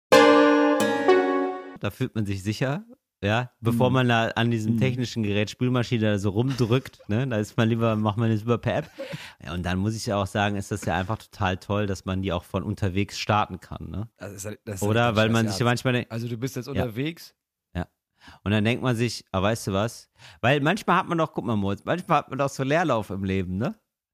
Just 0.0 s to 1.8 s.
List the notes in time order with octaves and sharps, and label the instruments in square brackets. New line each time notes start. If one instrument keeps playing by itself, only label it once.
[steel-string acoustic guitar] D4 A#4 [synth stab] C5 D5 G#5
[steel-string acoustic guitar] C#4 A#4
[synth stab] F#4